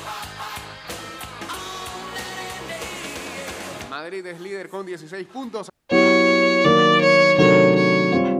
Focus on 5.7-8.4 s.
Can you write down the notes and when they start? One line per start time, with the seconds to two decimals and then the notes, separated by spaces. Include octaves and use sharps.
5.91 F#3 B3 E4 G4 C#5
6.64 D#3 F#3 A#3 D5
7.01 C#5
7.38 C3 D#3 F#3 A3 D4 C#5
7.75 C#5
8.12 G3 C4 F4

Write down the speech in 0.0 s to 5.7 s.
Madrid es líder con 16 puntos,